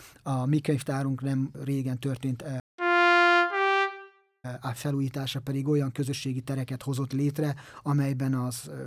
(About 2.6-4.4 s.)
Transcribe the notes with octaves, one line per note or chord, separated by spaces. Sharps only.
F4
G4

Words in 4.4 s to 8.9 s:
a felújítása pedig olyan közösségi tereket hozott létre, amelyben az,